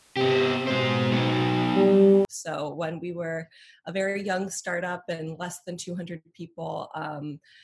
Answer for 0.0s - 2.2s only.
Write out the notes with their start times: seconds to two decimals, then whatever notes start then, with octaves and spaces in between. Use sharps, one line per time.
0.17 C3 B3 G4
0.67 B2 G#3 C5
1.12 B3 D#4
1.76 G3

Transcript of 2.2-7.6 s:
So when we were a very young startup and less than 200 people, um,